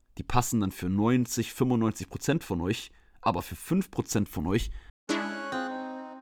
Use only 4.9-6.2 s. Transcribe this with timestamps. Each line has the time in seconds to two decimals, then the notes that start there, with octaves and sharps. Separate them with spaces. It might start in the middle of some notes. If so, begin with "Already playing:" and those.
5.09 G#3 C#4 D4 E4 C#5 F#6
5.52 C4 F4 G#4 F#6
5.70 D#4